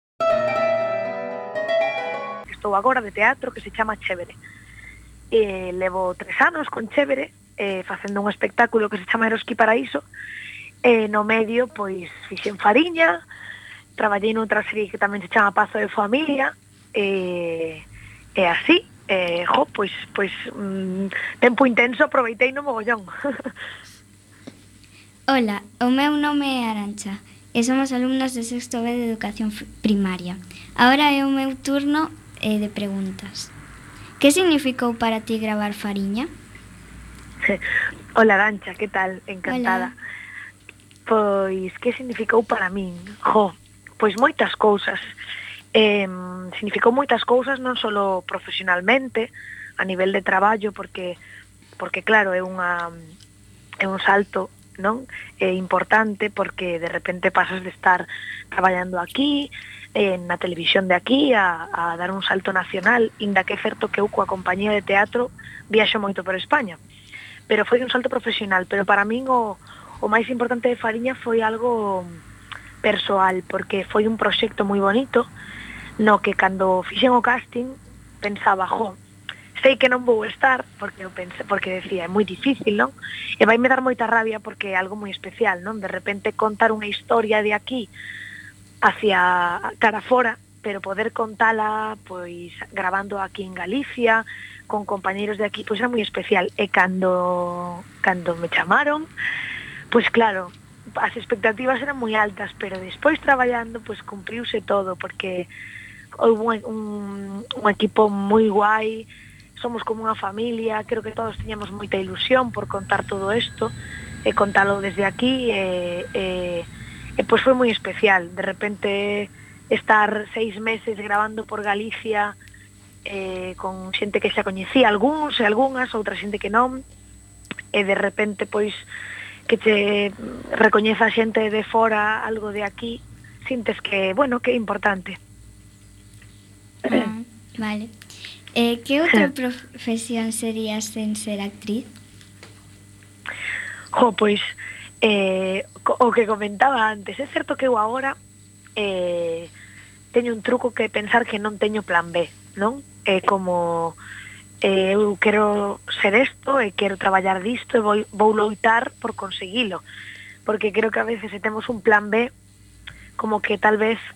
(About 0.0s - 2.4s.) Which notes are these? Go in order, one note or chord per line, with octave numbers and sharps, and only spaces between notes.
E5
A#2 D#5
G5
A#2 E5
G3
B3
G#3
C#4 D#5
E5
C#4 G5
B4
G#3
C#5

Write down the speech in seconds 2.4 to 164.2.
que estou agora de teatro que se chama Chévere. E, levo tres anos con Chévere, eh, facendo un espectáculo que se chama Eroski Paraíso, e no medio, pois, fixen fariña, traballei noutra serie que tamén se chama Pazo de Familia, e, e así, e, jo, pois, pois mm, tempo intenso aproveitei no mogollón. Ola, o meu nome é Arancha e somos alumnas de sexto B de Educación Primaria. Agora é o meu turno eh, de preguntas. Que significou para ti gravar Fariña? Hola, Arancha, que tal? Encantada. Hola. Pois, que significou para min? Jo, pois moitas cousas. Eh, significou moitas cousas non só profesionalmente, a nivel de traballo, porque porque claro, é unha é un salto non? É importante porque de repente pasas de estar traballando aquí, eh, na televisión de aquí a, a dar un salto nacional, inda que é certo que eu coa compañía de teatro viaxo moito por España. Pero foi un salto profesional, pero para min o, o máis importante de Fariña foi algo persoal, porque foi un proxecto moi bonito no que cando fixen o casting pensaba, jo, sei que non vou estar porque eu pense, porque decía, é moi difícil, non? E vai me dar moita rabia porque é algo moi especial, non? De repente contar unha historia de aquí hacia cara fora, pero poder contala pois grabando aquí en Galicia con compañeiros de aquí, pois era moi especial e cando cando me chamaron, pois claro, as expectativas eran moi altas, pero despois traballando pois cumpriuse todo porque houve un, un, un equipo moi guai, somos como unha familia, creo que todos tiñamos moita ilusión por contar todo isto e contalo desde aquí e, e, e pois foi moi especial, de repente estar seis meses grabando por Galicia eh, con xente que xa coñecía algúns e algunhas, outra xente que non e de repente pois que te recoñeza xente de fora algo de aquí sintes que, bueno, que é importante. Mm, Vale. Eh, que outra profesión sería sen ser actriz? Jo, pois, eh, o que comentaba antes, é certo que eu agora eh, teño un truco que pensar que non teño plan B, non? É eh, como eh, eu quero ser isto e eh, quero traballar disto e vou, vou loitar por conseguilo porque creo que a veces se temos un plan B como que tal vez